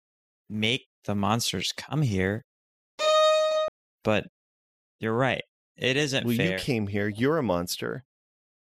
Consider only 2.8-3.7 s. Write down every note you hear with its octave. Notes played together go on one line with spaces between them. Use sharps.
D#5